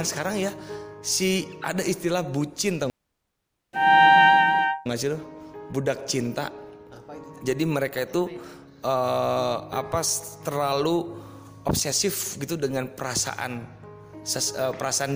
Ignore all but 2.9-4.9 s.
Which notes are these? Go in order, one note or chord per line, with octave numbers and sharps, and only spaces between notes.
G5 A#5